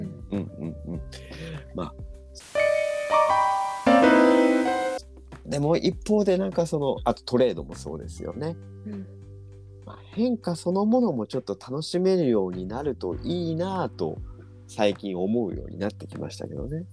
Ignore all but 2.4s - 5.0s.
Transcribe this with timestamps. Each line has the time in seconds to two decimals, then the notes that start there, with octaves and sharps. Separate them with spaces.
2.55 D5 D#5 C#7
3.10 D5 D#5 A#5 C#6 D6
3.29 G5 B5 C#6
3.86 A#3 C4 C#4 D5 F5
4.02 C4 D#4 E4 B4
4.65 C5 F#5